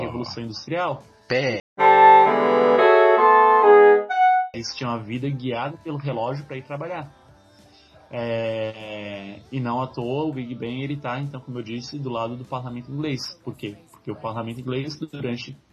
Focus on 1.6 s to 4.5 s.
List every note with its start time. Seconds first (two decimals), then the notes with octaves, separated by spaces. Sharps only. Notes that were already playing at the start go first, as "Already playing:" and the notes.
1.79 D3 G3 C5 A5
2.25 D3 E3 G3 G#3 B3
2.77 F#4 G#4 A4 C#5 E5
3.17 A3 B3 A5 C6
3.62 G#3 B3 D#4 G#4
4.09 F#5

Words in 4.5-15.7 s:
Eles tinham a vida guiada pelo relógio para ir trabalhar. É, e não à toa o Big Ben ele está, então, como eu disse, do lado do parlamento inglês. Por quê? Porque o parlamento inglês, durante